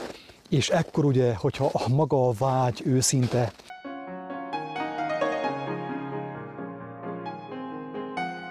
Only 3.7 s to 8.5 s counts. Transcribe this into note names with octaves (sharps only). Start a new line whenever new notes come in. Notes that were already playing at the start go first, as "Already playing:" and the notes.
Already playing: F#5
C#4 F4
F#3
C#4 F4
D#3 G#5
A#3 D#4 F#5
D#3 F5
D#5
A#3 D#4 C#5
D#5
C#3 G#5
F3 G#3 D#4
C#3
F3 G#3 D#4
A#2
F3 G#3 C#4 F4
A#2
F3 G#3 C#4 F4
D#3 G#5
G#3 C4
D#3
G#3 C4
F3 F#5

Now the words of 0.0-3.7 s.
És ekkor ugye, hogyha maga a vágy őszinte,